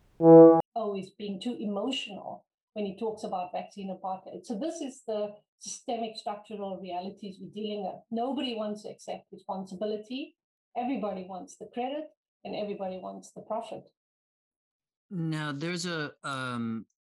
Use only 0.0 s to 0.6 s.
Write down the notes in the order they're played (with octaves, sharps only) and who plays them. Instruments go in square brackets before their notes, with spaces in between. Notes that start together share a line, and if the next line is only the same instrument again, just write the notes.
[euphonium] E3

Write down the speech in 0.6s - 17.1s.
WHO is being too emotional when he talks about vaccine apartheid. So this is the systemic structural realities we're dealing with. Nobody wants to accept responsibility. Everybody wants the credit and everybody wants the profit. Now there's a um